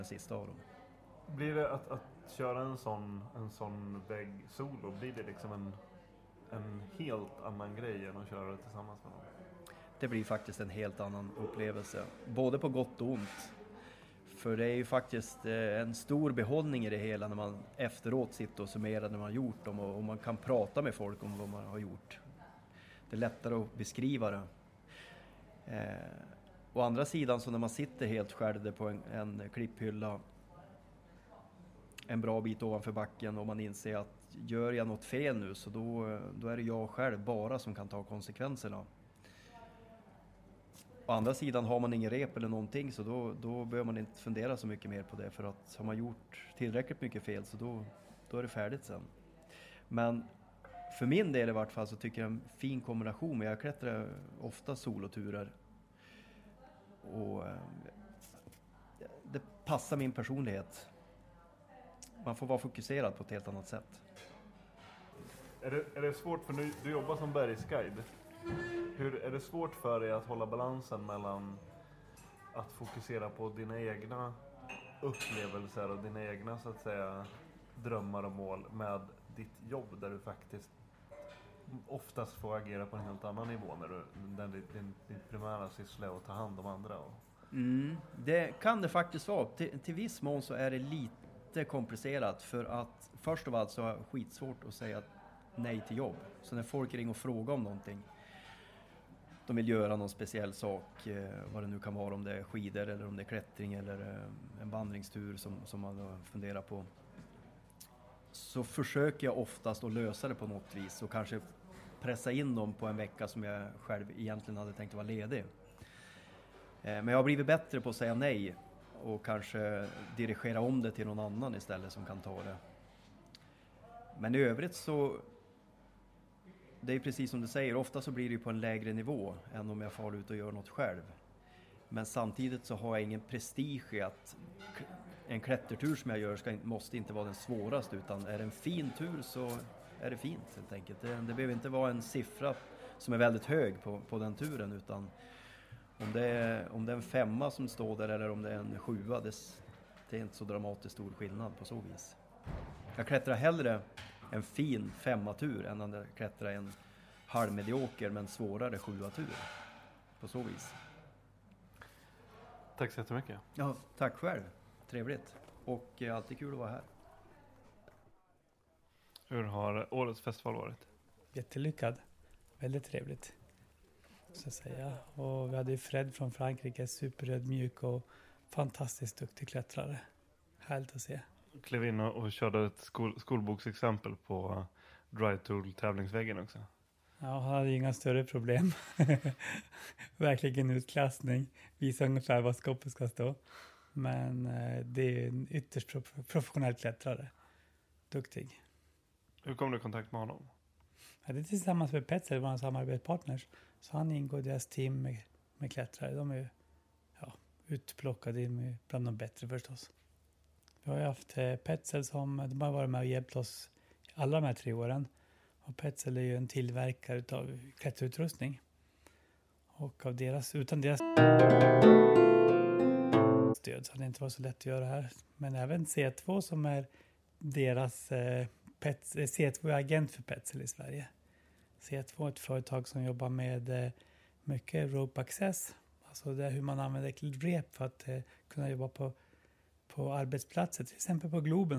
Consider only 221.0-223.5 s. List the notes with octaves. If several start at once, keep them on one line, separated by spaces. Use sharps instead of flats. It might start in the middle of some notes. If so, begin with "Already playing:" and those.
Already playing: E4
B2 D#3
C3
B3
C3
B2 A3
F4
F3
C4
A2 C3